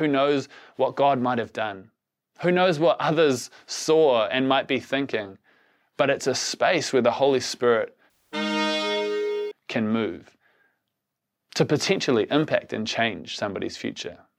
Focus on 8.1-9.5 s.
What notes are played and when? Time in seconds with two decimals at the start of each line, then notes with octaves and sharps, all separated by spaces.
8.34 D#3 G#3 D#4
8.82 G#4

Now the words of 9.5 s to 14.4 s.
can move to potentially impact and change somebody's future.